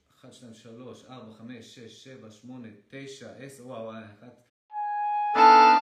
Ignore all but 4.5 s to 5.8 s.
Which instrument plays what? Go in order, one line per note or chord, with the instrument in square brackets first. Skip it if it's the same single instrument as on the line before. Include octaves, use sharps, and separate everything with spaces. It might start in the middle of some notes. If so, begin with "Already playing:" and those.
[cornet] G#5
[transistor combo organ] B3 D4 D#4 [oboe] A4 [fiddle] F5 A5